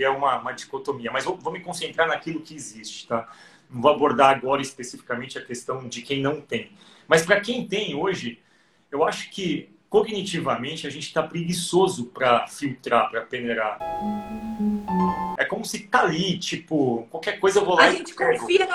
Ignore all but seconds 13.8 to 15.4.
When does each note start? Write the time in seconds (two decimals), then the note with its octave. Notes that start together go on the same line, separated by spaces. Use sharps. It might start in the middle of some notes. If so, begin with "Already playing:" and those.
Already playing: E5 G#5
14.01 G#3
14.29 A3
14.59 G#3
14.88 F#3 A5
15.00 C6
15.08 A5